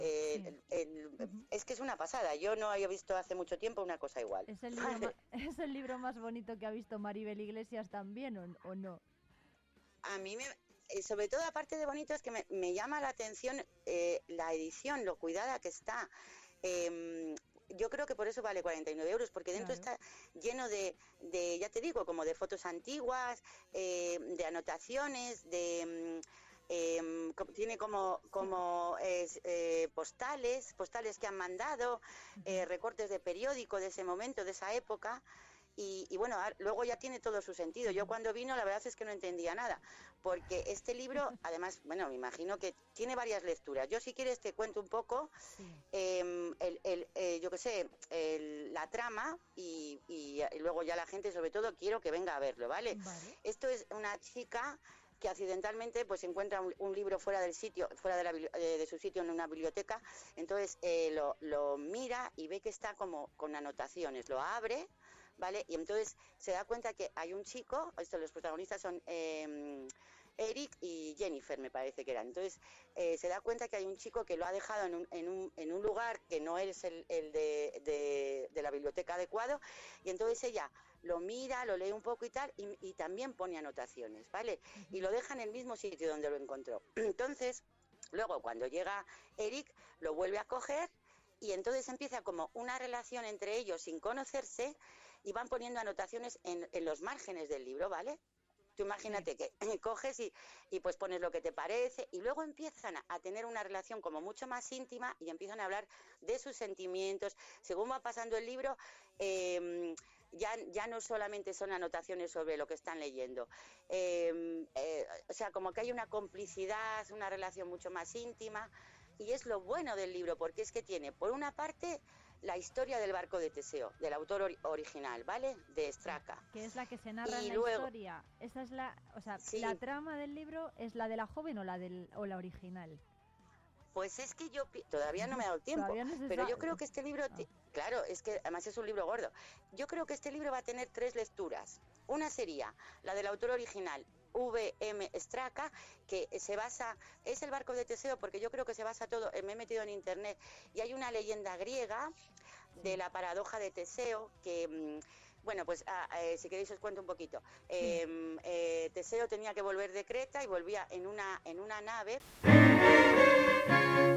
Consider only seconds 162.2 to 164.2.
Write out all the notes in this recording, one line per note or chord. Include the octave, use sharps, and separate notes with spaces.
A2 C4 D4 D#4 A4
D4 D#4 F#4 A#4 C5
D4 C5 C#5
C#3 F4 C#5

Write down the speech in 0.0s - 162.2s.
el- el- Es que es una pasada. Yo no había visto hace mucho tiempo una cosa igual. ¿Es el, libro ma- ¿Es el libro más bonito que ha visto Maribel Iglesias también o, o no? A mí me, eh, sobre todo aparte de bonito es que me, me llama la atención eh, la edición, lo cuidada que está. Em, yo creo que por eso vale 49 euros, porque dentro Claro. está lleno de, de, ya te digo, como de fotos antiguas, eh, de anotaciones, de... mm, em, tiene como, como eh, postales, postales que han mandado, eh, recortes de periódico de ese momento, de esa época. Y, y bueno, luego ya tiene todo su sentido. Yo cuando vino, la verdad es que no entendía nada, porque este libro, además, bueno, me imagino que tiene varias lecturas. Yo, si quieres, te cuento un poco, em, el, el, eh, yo qué sé, el- la trama y, y- y luego ya la gente, sobre todo, quiero que venga a verlo, ¿vale? Esto es una chica que accidentalmente pues encuentra un, un libro fuera del sitio, fuera de, la eh, de su sitio en una biblioteca, entonces eh, lo, lo mira y ve que está como con anotaciones, lo abre, ¿vale? Y entonces se da cuenta que hay un chico, esto, los protagonistas son eh, Eric y Jennifer, me parece que eran. Entonces eh, se da cuenta que hay un chico que lo ha dejado en un, en un, en un lugar que no es el, el de- de la biblioteca adecuado, y entonces ella lo mira, lo lee un poco y tal, y, y también pone anotaciones, ¿vale? Y lo deja en el mismo sitio donde lo encontró. Entonces, luego cuando llega Eric, lo vuelve a coger y entonces empieza como una relación entre ellos sin conocerse y van poniendo anotaciones en, en los márgenes del libro, ¿vale? Tú imagínate que coges y, y pues pones lo que te parece y luego empiezan a, a tener una relación como mucho más íntima y empiezan a hablar de sus sentimientos. Según va pasando el libro, eh, ya, ya no solamente son anotaciones sobre lo que están leyendo. Eh, eh, o sea, como que hay una complicidad, una relación mucho más íntima. Y es lo bueno del libro, porque es que tiene, por una parte, la historia del barco de Teseo, del autor ori- original, ¿vale? De Straca. Que es la que se narra Y en la historia. Esa es la, o sea, Sí. la trama del libro es la de la joven o la del o la original. Pues es que yo todavía no me ha dado tiempo, no pero yo creo que este libro, ti- claro, es que además es un libro gordo. Yo creo que este libro va a tener tres lecturas. Una sería la del autor original, V.M. Straca, que se basa, es el barco de Teseo, porque yo creo que se basa todo, eh, me he metido en internet, y hay una leyenda griega de la paradoja de Teseo, que, mm, bueno, pues ah, eh, si queréis os cuento un poquito. Eh, eh, Teseo tenía que volver de Creta y volvía en una, en una nave